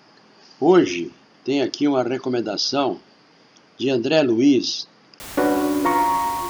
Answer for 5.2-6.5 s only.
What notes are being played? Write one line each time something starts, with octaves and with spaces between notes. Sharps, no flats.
C#4 D4 F#4 B4
F4 A#5 C#6